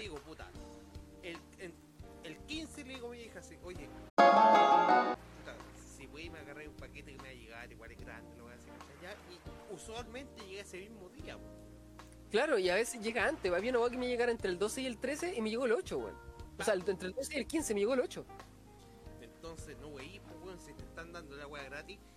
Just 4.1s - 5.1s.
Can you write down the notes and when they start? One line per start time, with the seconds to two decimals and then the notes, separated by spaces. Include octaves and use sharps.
4.18 F4 G#4 C#5 F5
4.36 A3
4.53 F4 G#4 C#5 F5
4.72 F3
4.89 B3 F#4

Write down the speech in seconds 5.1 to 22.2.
puta, si voy me agarré un paquete que me va a llegar, igual es grande, lo voy a hacer, ¿cachai? Ya, y usualmente llega ese mismo día, po. Claro, y a veces llega antes. Había una weá que me llegara entre el 12 y el 13 y me llegó el 8, weón. O sea, entre el 12 y el 15 me llegó el 8. Entonces, no, wey, pues, weón, si te están dando la wea gratis,